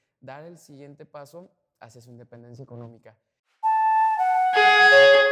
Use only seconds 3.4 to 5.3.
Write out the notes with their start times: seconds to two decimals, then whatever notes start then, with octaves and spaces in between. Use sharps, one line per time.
3.63 A5
4.18 F#5
4.54 G#4
4.91 C#5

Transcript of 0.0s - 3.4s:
dar el siguiente paso hacia su independencia económica.